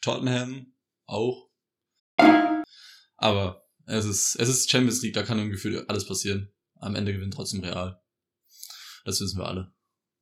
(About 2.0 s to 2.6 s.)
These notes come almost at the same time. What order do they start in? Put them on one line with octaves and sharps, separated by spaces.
F5 D#4 E4